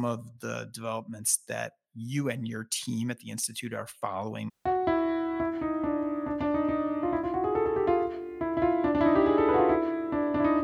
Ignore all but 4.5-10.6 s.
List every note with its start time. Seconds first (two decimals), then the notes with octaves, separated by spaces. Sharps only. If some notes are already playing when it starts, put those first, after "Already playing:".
4.65 F#4
4.87 E4
5.40 E4
5.61 D#4
5.84 D4
6.26 D4
6.41 D4
6.54 D#4
6.69 D#4
7.03 F4
7.13 E4
7.23 F4
7.34 F#4
7.44 G#4
7.55 A4
7.66 A4
7.76 G4
7.87 F4
8.41 E4
8.57 E4
8.62 F4
8.84 D4
8.95 D4
9.01 E4
9.06 D#4
9.15 G4
9.26 G#4
9.38 A4
9.49 B4
9.54 F#4
9.58 F4
9.69 E4
10.12 D4
10.34 D4
10.40 E4
10.44 D#4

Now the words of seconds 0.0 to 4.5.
of the developments that you and your team at the Institute are following